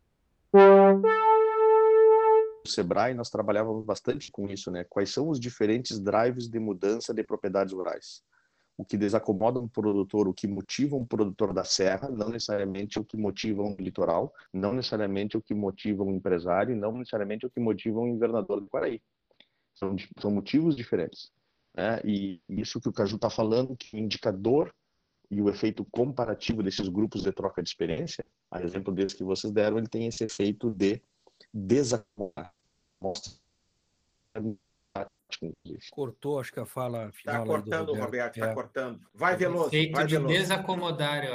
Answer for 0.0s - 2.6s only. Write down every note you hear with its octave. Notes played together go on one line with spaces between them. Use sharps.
G3
A4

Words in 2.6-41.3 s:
Sebrae nós trabalhávamos bastante com isso, né? Quais são os diferentes drives de mudança de propriedades rurais? O que desacomoda um produtor, o que motiva um produtor da serra, não necessariamente o que motiva um litoral, não necessariamente o que motiva um empresário, não necessariamente o que motiva um invernador do Quaraí. São, são motivos diferentes. Né? E isso que o Caju está falando, que o indicador e o efeito comparativo desses grupos de troca de experiência, a exemplo desse que vocês deram, ele tem esse efeito de desacomodar. Mostra Cortou, acho que a fala final. Está cortando, Roberto, Roberto está é. cortando. Vai veloso. Feito vai de veloso. desacomodar, eu